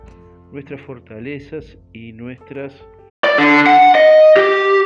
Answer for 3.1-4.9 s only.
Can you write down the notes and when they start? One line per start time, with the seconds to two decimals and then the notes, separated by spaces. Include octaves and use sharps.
3.24 D5
3.38 D3
3.67 F#5
3.95 D#5
4.37 G4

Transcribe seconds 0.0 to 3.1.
nuestras fortalezas y nuestras